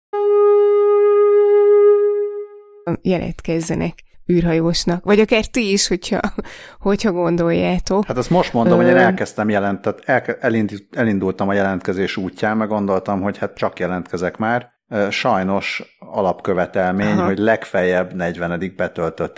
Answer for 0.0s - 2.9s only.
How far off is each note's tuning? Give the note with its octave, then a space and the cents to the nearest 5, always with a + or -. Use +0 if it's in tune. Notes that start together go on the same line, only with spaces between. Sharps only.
G#4 -15